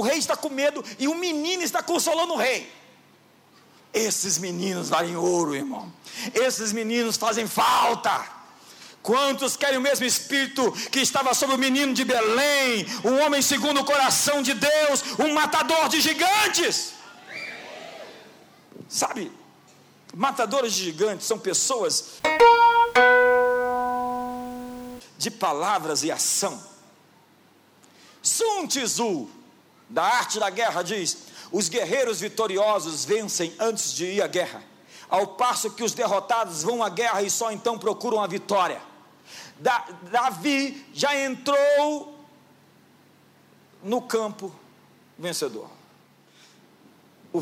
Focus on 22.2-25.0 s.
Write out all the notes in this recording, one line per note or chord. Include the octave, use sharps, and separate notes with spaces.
D#4
A#4
B3